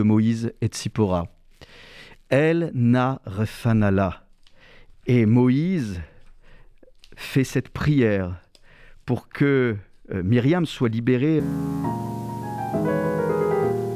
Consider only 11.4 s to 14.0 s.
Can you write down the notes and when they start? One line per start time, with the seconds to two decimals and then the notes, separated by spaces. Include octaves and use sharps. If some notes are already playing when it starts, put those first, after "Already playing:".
Already playing: E2 C#3 G#3
11.84 A#2 G#3 A#5
12.06 A#5
12.29 A#5
12.43 G#5
12.58 G5
12.73 E2 D#3 G#3 E5
12.85 B4
12.88 C#5
13.03 B4
13.18 A#4
13.29 G#4
13.41 G#4
13.51 G4
13.62 A#2 G3